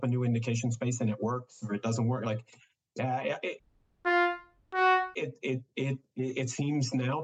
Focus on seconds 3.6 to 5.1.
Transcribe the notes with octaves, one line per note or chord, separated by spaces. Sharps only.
F4
F#4